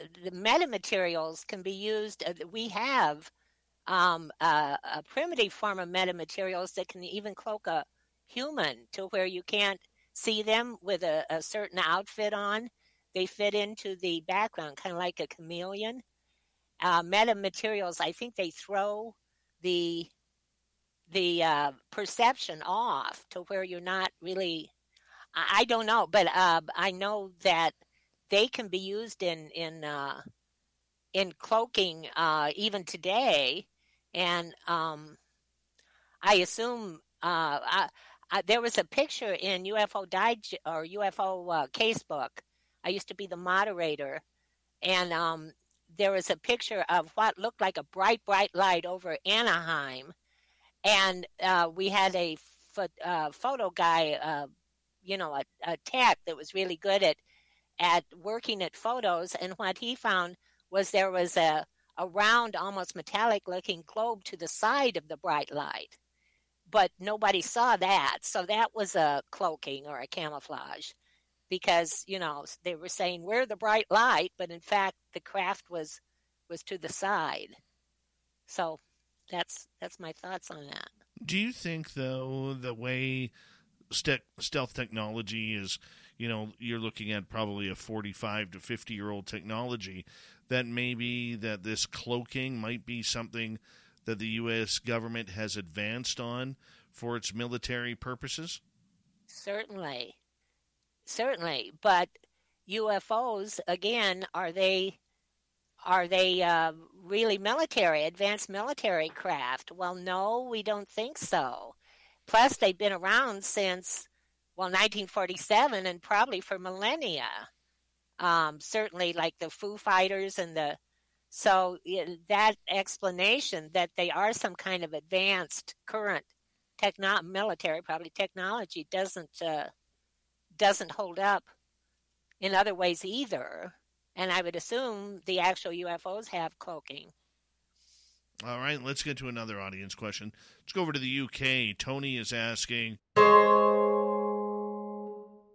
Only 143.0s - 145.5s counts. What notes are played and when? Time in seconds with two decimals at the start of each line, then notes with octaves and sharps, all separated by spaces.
143.16 G#3 C5 C#5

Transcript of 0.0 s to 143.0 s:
the metamaterials can be used. Uh, we have um, a primitive form of metamaterials that can even cloak a human to where you can't see them with a, a certain outfit on. They fit into the background, kind of like a chameleon. Uh, metamaterials, I think they throw the the uh, perception off to where you're not really. I, I don't know, but uh, I know that they can be used in in uh, in cloaking uh, even today, and um, I assume uh, I, I, there was a picture in UFO Dig- or UFO uh, Casebook. I used to be the moderator, and um, there was a picture of what looked like a bright, bright light over Anaheim, and uh, we had a uh, photo guy, uh, you know, a, a tech that was really good at at working at photos, and what he found was there was a a round, almost metallic looking globe to the side of the bright light. But nobody saw that. So that was a cloaking or a camouflage because, you know, they were saying we're the bright light, but in fact the craft was was to the side. So that's that's my thoughts on that. Do you think though the way st- stealth technology is, you know, you're looking at probably a 45 to 50 year old technology, that maybe that this cloaking might be something that the U.S. government has advanced on for its military purposes? Certainly. Certainly. But UFOs, again, are they are they uh, really military, advanced military craft? Well, no, we don't think so. Plus, they've been around since, well, 1947 and probably for millennia. Um, certainly, like the Foo Fighters and the. So, that explanation that they are some kind of advanced current techno- military, probably technology, doesn't, uh, doesn't hold up in other ways either. And I would assume the actual UFOs have cloaking. All right, let's get to another audience question. Let's go over to the UK. Tony is asking,